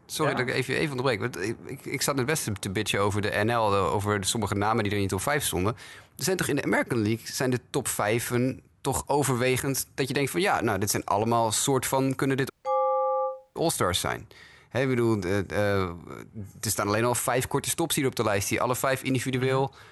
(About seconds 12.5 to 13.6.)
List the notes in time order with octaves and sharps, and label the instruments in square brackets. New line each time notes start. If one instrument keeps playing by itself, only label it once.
[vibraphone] C5 G#5 D6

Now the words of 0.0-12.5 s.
Sorry Ja. dat ik even, even onderbreek. Want ik, ik, ik zat net best te bitchen over de NL, de- over de sommige namen die er in de top 5 stonden. Er zijn toch in de American League zijn de top 5 toch overwegend dat je denkt van ja, nou, dit zijn allemaal soort van, kunnen dit